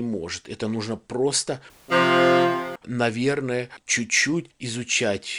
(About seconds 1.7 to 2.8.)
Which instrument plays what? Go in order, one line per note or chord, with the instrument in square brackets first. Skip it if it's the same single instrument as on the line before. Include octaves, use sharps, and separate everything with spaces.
[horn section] C3 F3